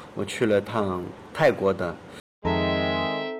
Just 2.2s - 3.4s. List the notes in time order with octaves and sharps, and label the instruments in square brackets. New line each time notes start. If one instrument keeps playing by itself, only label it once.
[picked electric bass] F2 [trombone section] D#3 G#3 [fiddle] C4 E5 [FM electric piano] D#4 A4 A#5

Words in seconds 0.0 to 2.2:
我去了趟泰国的，